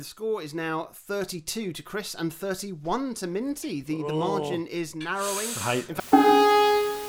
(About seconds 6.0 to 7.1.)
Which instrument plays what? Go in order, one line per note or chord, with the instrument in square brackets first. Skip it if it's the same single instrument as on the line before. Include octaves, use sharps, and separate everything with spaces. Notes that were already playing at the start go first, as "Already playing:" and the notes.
[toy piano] C#4 [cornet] G#4